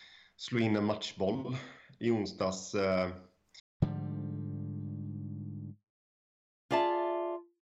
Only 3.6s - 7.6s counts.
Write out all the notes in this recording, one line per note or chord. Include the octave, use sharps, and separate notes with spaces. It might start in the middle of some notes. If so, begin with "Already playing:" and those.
G#2 D3 F3 G3
F4 G#4 D5 E5 A5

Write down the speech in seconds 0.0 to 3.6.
slå in en matchboll i onsdags eh,